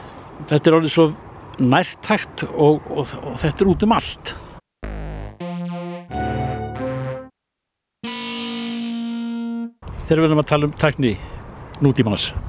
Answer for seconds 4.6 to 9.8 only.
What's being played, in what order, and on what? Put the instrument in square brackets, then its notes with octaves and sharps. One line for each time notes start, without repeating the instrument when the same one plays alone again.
[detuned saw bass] G#1
F3
[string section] D2 A2 F#5 [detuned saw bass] C3
[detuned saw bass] C3 [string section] C4
[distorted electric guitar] A#3 B5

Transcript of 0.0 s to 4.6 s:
þetta er orðið svo nærtækt og, og, og þetta er út um allt